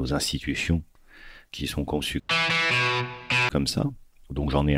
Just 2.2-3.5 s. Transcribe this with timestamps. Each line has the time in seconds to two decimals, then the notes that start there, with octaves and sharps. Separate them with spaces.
2.31 E3
2.51 E3
2.71 B2
3.32 B2